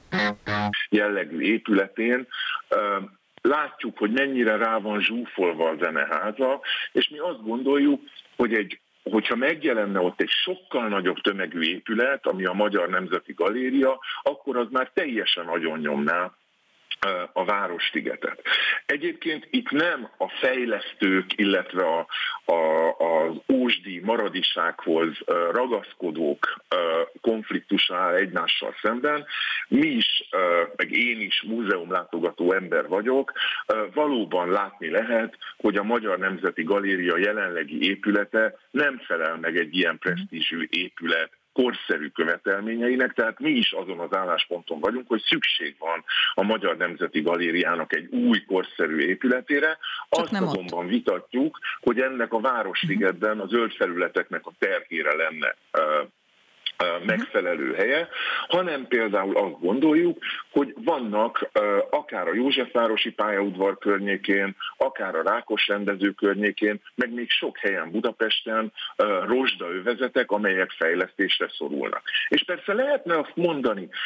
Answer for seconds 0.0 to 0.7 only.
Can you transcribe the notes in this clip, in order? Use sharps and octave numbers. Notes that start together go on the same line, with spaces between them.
F#2
G#2
G#2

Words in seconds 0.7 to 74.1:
jellegű épületén, látjuk, hogy mennyire rá van zsúfolva a zeneháza, és mi azt gondoljuk, hogy egy hogyha megjelenne ott egy sokkal nagyobb tömegű épület, ami a Magyar Nemzeti Galéria, akkor az már teljesen nagyon nyomná a Városligetet. Egyébként itt nem a fejlesztők, illetve a, a, az ósdi maradisághoz ragaszkodók konfliktusa áll egymással szemben. Mi is, meg én is múzeumlátogató ember vagyok, valóban látni lehet, hogy a Magyar Nemzeti Galéria jelenlegi épülete nem felel meg egy ilyen presztízsű épület korszerű követelményeinek, tehát mi is azon az állásponton vagyunk, hogy szükség van a Magyar Nemzeti Galériának egy új korszerű épületére. Csak Azt azonban ott. vitatjuk, hogy ennek a Városligetben a zöld felületeknek a terhére lenne megfelelő helye, hanem például azt gondoljuk, hogy vannak akár a Józsefvárosi pályaudvar környékén, akár a Rákos rendező környékén, meg még sok helyen Budapesten rozsdaövezetek, amelyek fejlesztésre szorulnak. És persze lehetne azt mondani,